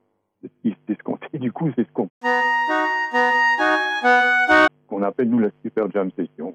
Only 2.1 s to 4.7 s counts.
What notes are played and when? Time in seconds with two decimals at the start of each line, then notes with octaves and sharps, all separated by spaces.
2.24 B3 A#5
2.68 D#4 F#4
3.13 B3 A#5
3.59 D#4 F#4 G#5
4.03 B3 F#5
4.48 D#4 F#4 F#5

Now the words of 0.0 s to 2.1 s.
C'est ce qu'on fait du coup, c'est ce